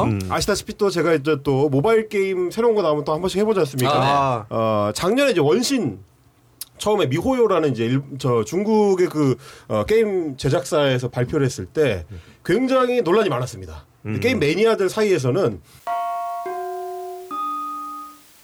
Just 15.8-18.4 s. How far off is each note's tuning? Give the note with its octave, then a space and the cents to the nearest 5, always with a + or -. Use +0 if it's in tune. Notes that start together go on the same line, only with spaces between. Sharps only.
F5 -5 A#5 +0 C#6 +0
F#4 +0 F5 +15
D4 +0 D#6 +0